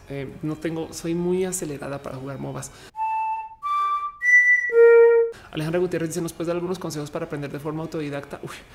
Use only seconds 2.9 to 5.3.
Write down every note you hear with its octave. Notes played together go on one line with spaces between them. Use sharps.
A5
D6
B6
A#4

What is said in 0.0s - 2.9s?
Eh, no tengo, soy muy acelerada para jugar MOBAs.